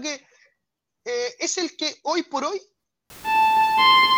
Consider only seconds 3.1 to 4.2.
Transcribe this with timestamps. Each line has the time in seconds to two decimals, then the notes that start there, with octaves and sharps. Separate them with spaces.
3.25 A5
3.78 C6